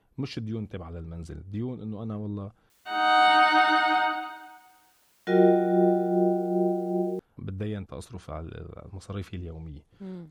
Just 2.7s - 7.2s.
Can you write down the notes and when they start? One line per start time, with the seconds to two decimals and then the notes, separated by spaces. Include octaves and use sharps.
2.91 D#4 F#5
5.27 F#3 F4 F#4 A#4 D#5 G5